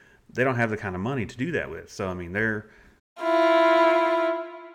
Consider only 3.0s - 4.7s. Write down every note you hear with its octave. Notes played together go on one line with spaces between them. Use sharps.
E4 F4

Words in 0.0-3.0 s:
They don't have the kind of money to do that with. So I mean, they're